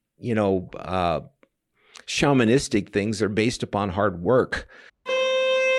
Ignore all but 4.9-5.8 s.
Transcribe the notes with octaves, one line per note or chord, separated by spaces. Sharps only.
C5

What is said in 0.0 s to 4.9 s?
you know uh, shamanistic things. They're based upon hard work.